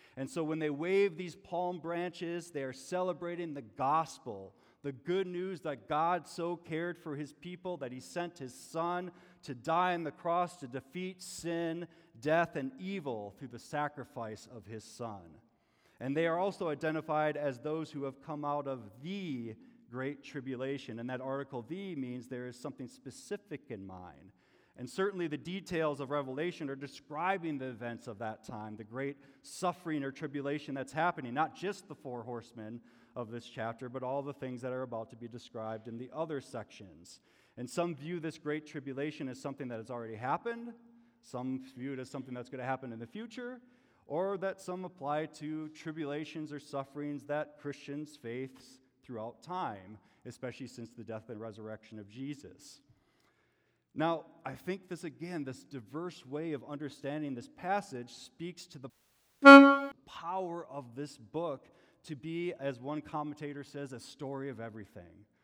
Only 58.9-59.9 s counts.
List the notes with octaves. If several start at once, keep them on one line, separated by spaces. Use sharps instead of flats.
C#4